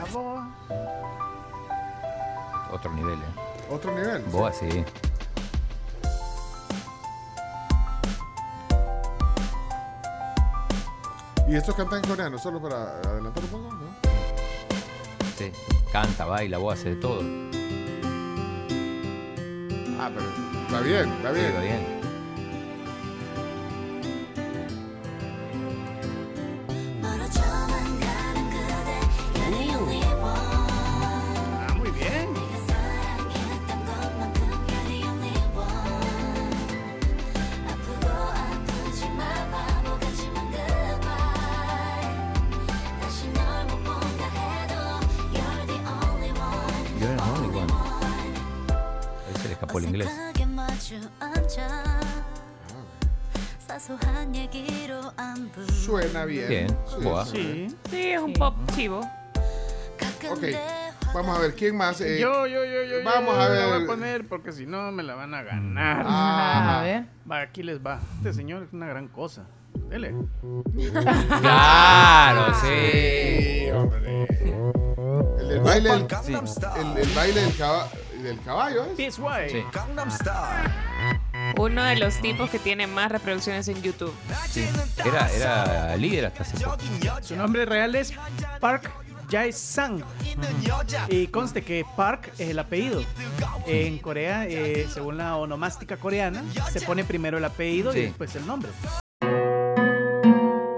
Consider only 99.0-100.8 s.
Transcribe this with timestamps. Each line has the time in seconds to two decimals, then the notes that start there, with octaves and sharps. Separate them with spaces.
99.22 B2
99.76 B3
100.23 A#3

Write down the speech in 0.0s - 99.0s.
boa. Otro nivel, ¿eh? Otro nivel. Boa, sí. Y estos cantan en coreano, solo para adelantar un poco, ¿no? sí. Canta, baila, Boa hace de todo. Ah, pero está bien, está Sí, bien. va bien. Suena bien. Bien, Sí, Boa. Sí. Sí, es un Sí. pop chivo. Ok, vamos a ver, ¿quién más? Eh, yo, yo, yo, yo. vamos yo a la ver. voy a poner porque si no me la van a ganar. Ah. A ver. Va, aquí les va. Este señor es una gran cosa. Dele. Claro, sí. Sí, hombre. El del baile del, el, el baile del, caba- del caballo, ¿eh? This way. Sí. Uno de los tipos que tiene más reproducciones en YouTube. sí. Era, era líder hasta hace poco. Su nombre real es Park Jae-sang. Y conste que Park es el apellido. En Corea, eh, según la onomástica coreana, se pone primero el apellido Sí. y después el nombre.